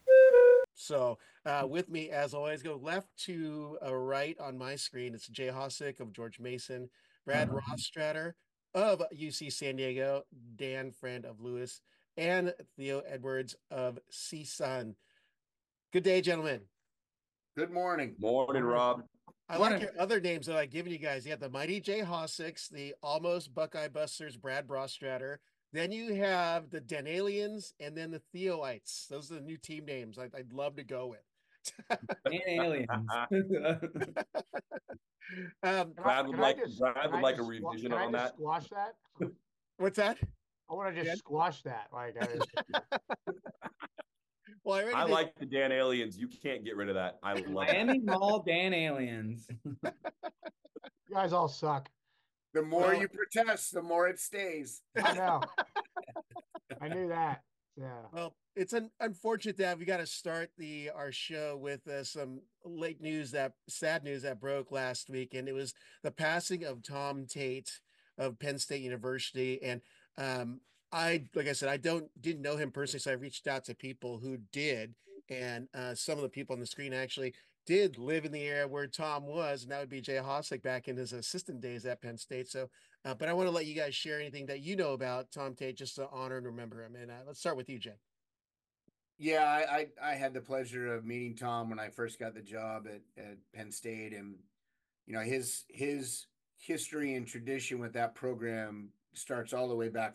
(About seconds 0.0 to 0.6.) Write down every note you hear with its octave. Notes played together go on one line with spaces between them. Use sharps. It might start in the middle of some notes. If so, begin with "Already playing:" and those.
C5
B4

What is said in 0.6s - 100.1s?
So, uh, with me, as always, go left to uh, right on my screen. It's Jay Hosack of George Mason, Brad mm-hmm. Rostratter of UC San Diego, Dan Friend of Lewis, and Theo Edwards of CSUN. Good day, gentlemen. Good morning. Morning, Rob. I like your other names that I've given you guys. You have the Mighty J Hosacks, the Almost Buckeye Busters, Brad Brostratter. Then you have the Denalians and then the Theoites. Those are the new team names I'd, I'd love to go with. aliens. um, Brad would like just, Brad would like a revision on that. Squash that. What's that? I want to just yeah. squash that. Like, I, well, I, I like the Dan Aliens. You can't get rid of that. I love Miami Mall Dan Aliens. you guys all suck. The more well, you protest, the more it stays. I know. I knew that. Yeah. Well, it's un- unfortunate that we got to start the our show with uh, some late news that sad news that broke last week, and it was the passing of Tom Tait of Penn State University, and um, I like I said, I don't didn't know him personally, so I reached out to people who did, and uh, some of the people on the screen actually did live in the area where Tom was, and that would be Jay Hosack back in his assistant days at Penn State. So, uh, but I want to let you guys share anything that you know about Tom Tait, just to honor and remember him. And uh, let's start with you, Jay. Yeah, I, I, I had the pleasure of meeting Tom when I first got the job at at Penn State, and you know his his history and tradition with that program starts all the way back